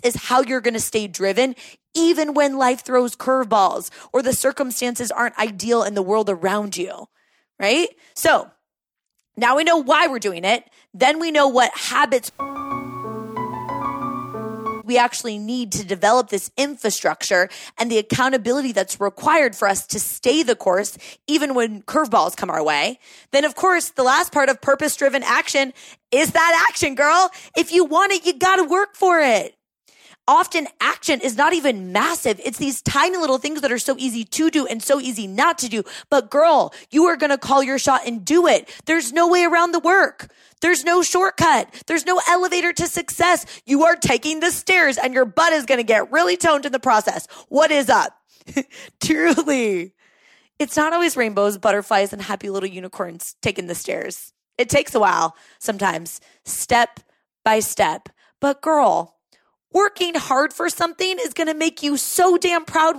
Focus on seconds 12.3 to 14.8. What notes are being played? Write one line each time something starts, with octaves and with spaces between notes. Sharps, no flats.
C#4 C#6
D6
B2 C#6
A3
B2 B5
A5
C#4 B5
D6
C#6
B2 D6
A3
C#6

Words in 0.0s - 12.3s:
is how you're going to stay driven even when life throws curveballs or the circumstances aren't ideal in the world around you. Right? So now we know why we're doing it. Then we know what habits